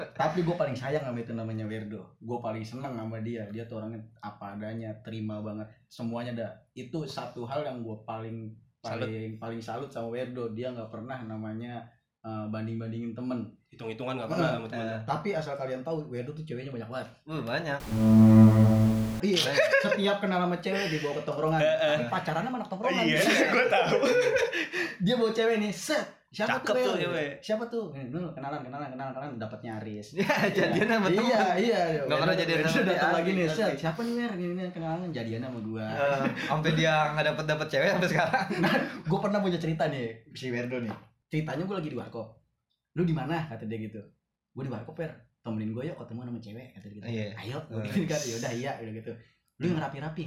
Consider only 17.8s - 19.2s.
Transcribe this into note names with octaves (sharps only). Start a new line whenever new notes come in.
A2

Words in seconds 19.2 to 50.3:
Iya. Banyak. Setiap kenal sama cewek dibawa ke tongkrongan. Tapi pacaran sama anak tongkrongan. iya gue tahu Dia bawa cewek nih, set. Siapa Cakep tuh, tuh. Siapa tuh? Dulu kenalan, kenalan, kenalan, kenalan, dapat nyaris. Ya, jadian sama teman. Iya, iya. Nggak pernah jadian sama datang lagi nih, set. asik. Siapa nih, Mer? Ini nih, kenalan jadian sama gua. Eh, sampai dia nggak dapet dapet cewek sampai sekarang. gue pernah punya cerita nih si Werdo nih ceritanya gue lagi di warkop lu di mana? kata dia gitu. Gue di warkop per temenin gue yuk ketemu sama cewek kata dia gitu. Iya. ayo gue gitu kan. Yaudah iya udah gitu. Lu yang rapi-rapi.